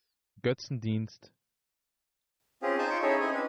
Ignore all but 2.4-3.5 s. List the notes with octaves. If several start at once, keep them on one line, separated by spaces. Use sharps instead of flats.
C4 C#4 F4 G4 G#4
D#4 C5 G#5 A5
F4 G5 C#6
C#4 D#4 E4 G#4 A4 C#5
C4 C#4 E4 D#5 G#5
C#4 D4 B4